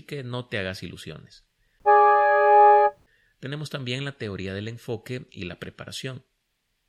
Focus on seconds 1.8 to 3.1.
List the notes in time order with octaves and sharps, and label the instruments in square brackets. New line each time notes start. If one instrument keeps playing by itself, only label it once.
[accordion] G#4 D5 G#5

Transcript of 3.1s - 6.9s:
Tenemos también la teoría del enfoque y la preparación.